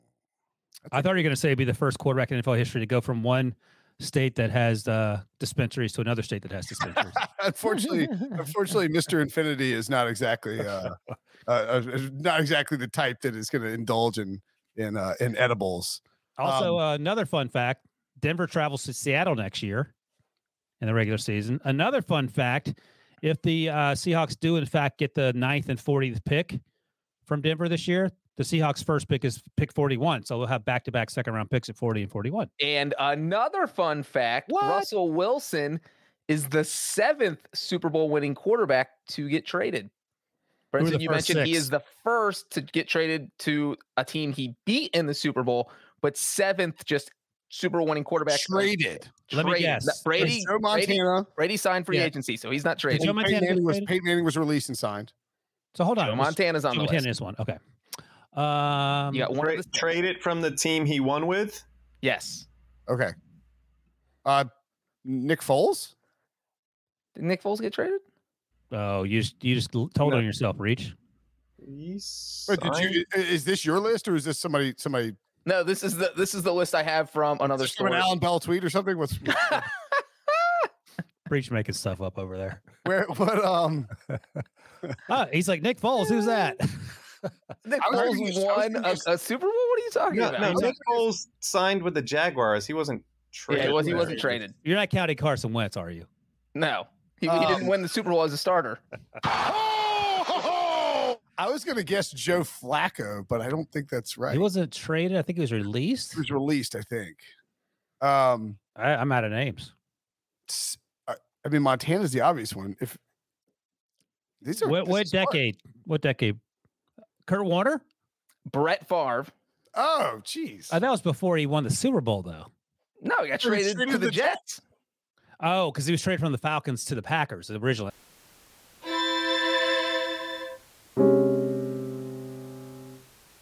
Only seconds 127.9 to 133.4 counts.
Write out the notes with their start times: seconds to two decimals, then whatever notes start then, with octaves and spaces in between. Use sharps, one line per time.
128.86 E4 C5 A6
130.97 C3 G#3 C#4